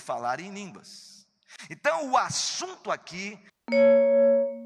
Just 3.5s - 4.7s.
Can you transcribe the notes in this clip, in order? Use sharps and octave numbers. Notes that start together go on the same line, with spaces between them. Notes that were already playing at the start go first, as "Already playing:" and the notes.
A#3 C#5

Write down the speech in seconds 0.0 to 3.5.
falar em línguas. Então, o assunto aqui